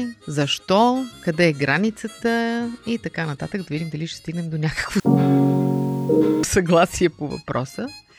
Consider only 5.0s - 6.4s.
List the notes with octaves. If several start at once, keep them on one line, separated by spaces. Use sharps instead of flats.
C#3 F#3 A#3
G#3 D#4 A#4